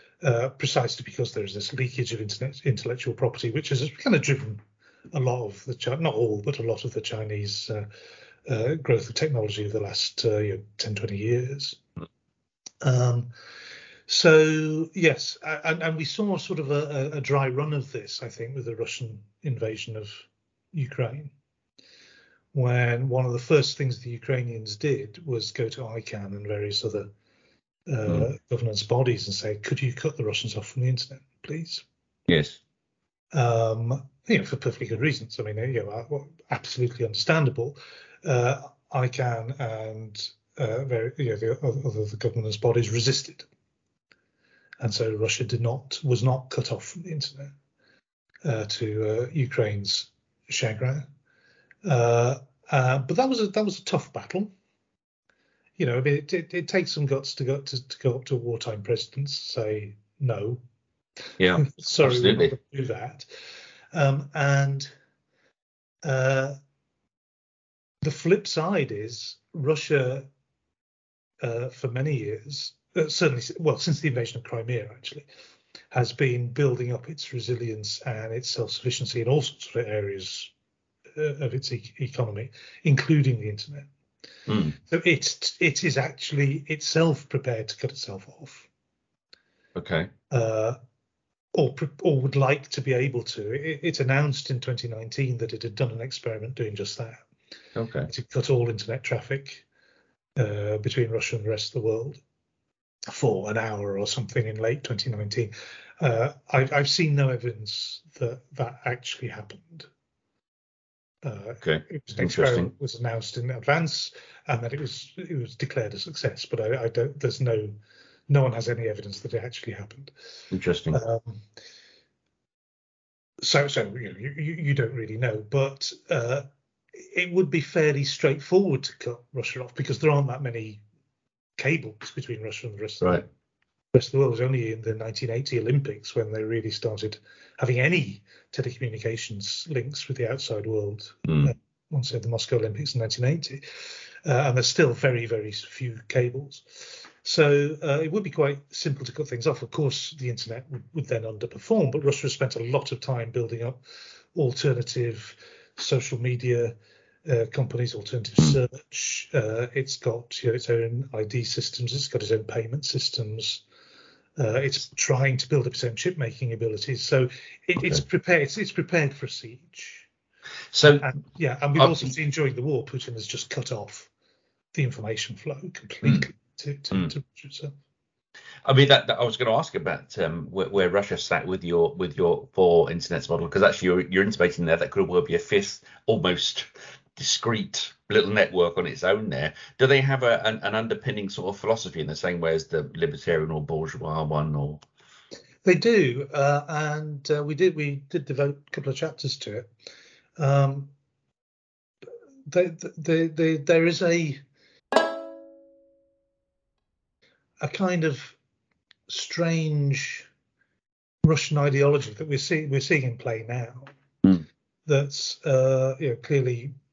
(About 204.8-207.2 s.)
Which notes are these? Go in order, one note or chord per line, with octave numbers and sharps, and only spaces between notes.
C#4 E4